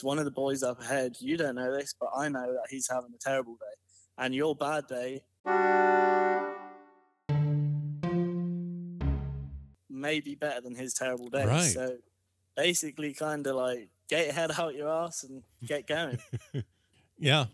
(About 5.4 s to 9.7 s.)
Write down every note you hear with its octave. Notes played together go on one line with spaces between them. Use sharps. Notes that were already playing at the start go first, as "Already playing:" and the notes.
G3 D4 F#4
D3
F3
C#2